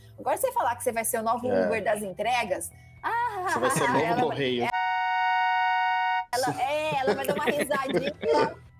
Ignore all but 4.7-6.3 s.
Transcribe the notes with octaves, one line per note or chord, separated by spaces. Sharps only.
F#5 A#5